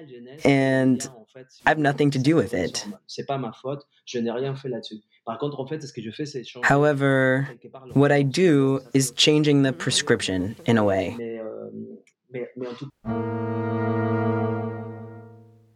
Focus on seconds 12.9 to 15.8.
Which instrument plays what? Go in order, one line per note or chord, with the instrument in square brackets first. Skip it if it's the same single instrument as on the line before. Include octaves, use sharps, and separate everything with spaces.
[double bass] A2 A#3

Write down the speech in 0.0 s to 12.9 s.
and I have nothing to do with it. However, what I do is changing the prescription in a way.